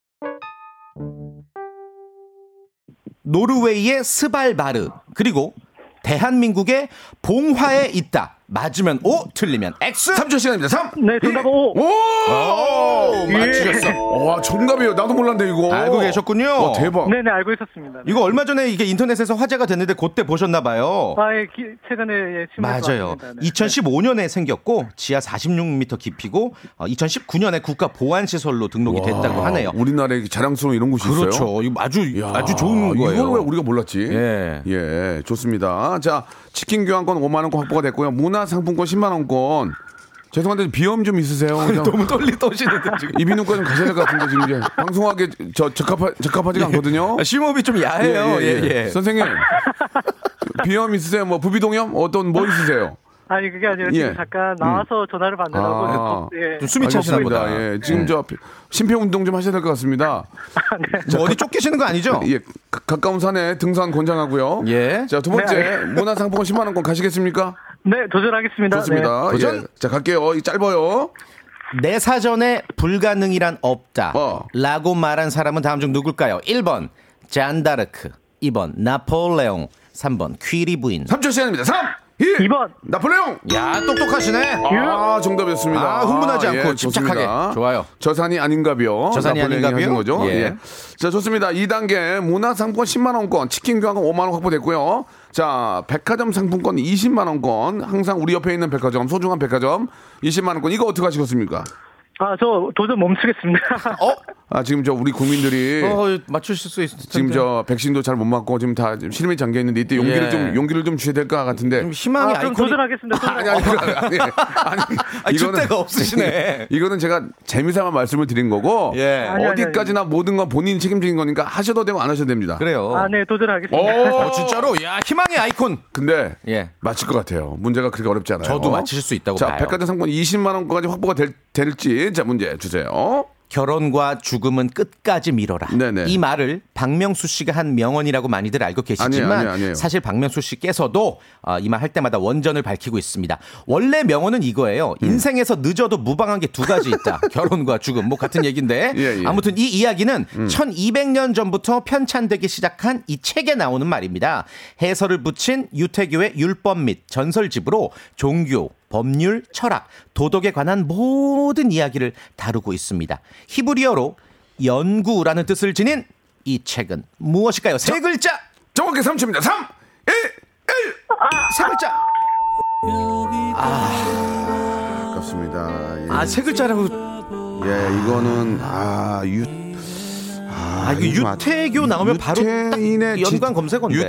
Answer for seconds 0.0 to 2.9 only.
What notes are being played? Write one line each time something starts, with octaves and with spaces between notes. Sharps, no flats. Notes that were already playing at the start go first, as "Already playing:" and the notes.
D4 B4 C#5
A5 D#6
D2 D3
G4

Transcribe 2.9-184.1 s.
노르웨이의 스발바르 그리고 대한민국의 봉화에 있다. 맞으면 O, 틀리면 X. 3초 시간입니다. 3. 네, 정답 오. 오! 오, 맞추셨어. 와, 정답이에요. 나도 몰랐는데 이거. 알고 계셨군요. 와, 대박. 네네, 알고 있었습니다. 이거 얼마 전에 이게 인터넷에서 화제가 됐는데 그때 보셨나 봐요. 아, 예, 기- 최근에 예, 신문에서 맞아요. 왔습니다. 네. 2015년에 생겼고 지하 46m 깊이고 어, 2019년에 국가 보안 시설로 등록이 됐다고 하네요. 우리나라에 자랑스러운 이런 곳이 있어요. 그렇죠. 이거 아주 야, 아주 좋은 거예요. 이걸 왜 우리가 몰랐지? 예. 예, 좋습니다. 자, 치킨 교환권 5만 원권 확보가 됐고요. 문화 상품권 10만 원권. 죄송한데 비염 좀 있으세요? 그냥 너무 떨리 떠시는데 지금. 이비인후과 좀 가셔야 될것 같은데 지금 이제 방송하기 저 적합하 적합하지가 않거든요. 아, 심호흡이 좀 야해요. 예, 예. 선생님 비염 있으세요? 뭐 부비동염 어떤 뭐 있으세요? 아니, 그게 아니라 예. 지금 잠깐 나와서 전화를 받느라고. 아. 예. 좀 숨이 차시나. 보다. 예, 지금 저 심폐 운동 좀 하셔야 될것 같습니다. 뭐 어디 쫓기시는 거 아니죠? 예, 가- 가까운 산에 등산 권장하고요. 예. 자, 두 번째 네, 문화상품권 10만 원권 가시겠습니까? 네, 도전하겠습니다. 좋습니다. 네. 도전. 예. 자, 갈게요. 이 짧아요. 내 사전에 불가능이란 없다. 어. 라고 말한 사람은 다음 중 누굴까요? 1번 잔다르크, 2번 나폴레옹, 3번 퀴리 부인. 3초 시간입니다. 3, 2, 2번. 나폴레옹! 야, 똑똑하시네. 아, 정답이었습니다. 아, 흥분하지 않고 예, 침착하게. 좋습니다. 좋아요. 저산이 아닌가비요. 저산이 아닌가비요? 거죠? 예. 예. 자, 좋습니다. 2단계 문화상품권 10만 원권, 치킨 교환권 5만 원 확보됐고요. 자, 백화점 상품권 20만 원권, 항상 우리 옆에 있는 백화점, 소중한 백화점 20만 원권, 이거 어떻게 하시겠습니까? 아, 저 도전 멈추겠습니다. 어? 아, 지금 저 우리 국민들이 어, 맞추실 수 있을 텐데. 지금 저 백신도 잘못 맞고 지금 다 지금 실험에 잠겨 있는데 이때 용기를 예. 좀 용기를 좀 주셔야 될것 같은데. 좀 희망의 아, 그럼 아이콘이 도전하겠습니다. 아니 아니 아니 아니, 아니 아니, 줏대가 없으시네. 이거는 제가 재미삼아 말씀을 드린 거고 예. 아니, 아니, 어디까지나 모든 건 본인 책임진 거니까 하셔도 되고 안 하셔도 됩니다. 그래요. 아, 네, 도전하겠습니다. 어, 진짜로? 야, 희망의 아이콘. 근데 예. 맞힐 것 같아요. 문제가 그렇게 어렵지 않아요. 저도 맞히실 수 있다고 자, 봐요. 백화점 상권 20만 원까지 확보가 될, 될지 자 문제 주세요. 결혼과 죽음은 끝까지 미뤄라. 네네. 이 말을 박명수 씨가 한 명언이라고 많이들 알고 계시지만 아니에요, 아니에요, 아니에요. 사실 박명수 씨께서도 어, 이말 할 때마다 원전을 밝히고 있습니다. 원래 명언은 이거예요. 음. 인생에서 늦어도 무방한 게두 가지 있다. 결혼과 죽음 뭐 같은 얘기인데 예, 예. 아무튼 이 이야기는 1200년 전부터 편찬되기 시작한 이 책에 나오는 말입니다. 해설을 붙인 유태교의 율법 및 전설집으로 종교, 법률, 철학, 도덕에 관한 모든 이야기를 다루고 있습니다. 히브리어로 연구라는 뜻을 지닌 이 책은 무엇일까요? 세 글자! 정확히 3초입니다. 3, 1, 1. 세 글자! 아깝습니다. 예. 아, 세 글자라고. 예, 이거는 아, 유 아, 이거 이거 유태교 나오면 바로 딱 유태인의 연관 지- 검색어인데.